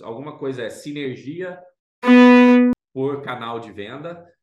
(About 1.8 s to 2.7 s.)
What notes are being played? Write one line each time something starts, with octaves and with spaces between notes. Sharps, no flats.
B3 B4